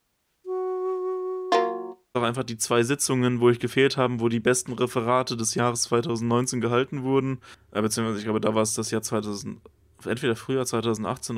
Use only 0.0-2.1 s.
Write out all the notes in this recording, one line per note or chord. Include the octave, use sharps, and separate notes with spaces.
F#4
F#3 A#3 F4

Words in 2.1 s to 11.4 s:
auch einfach die zwei Sitzungen, wo ich gefehlt habe, wo die besten Referate des Jahres 2019 gehalten wurden. Beziehungsweise, ich glaube, da war es das Jahr 2000, entweder Frühjahr 2018